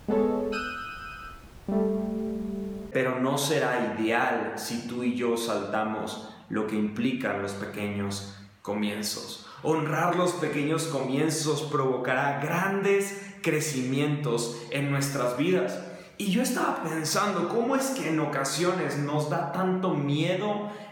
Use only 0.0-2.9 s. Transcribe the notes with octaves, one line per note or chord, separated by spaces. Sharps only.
G#3 B3 A4 C#5
D#6 E6 F#6 G6 D#7
G3 A3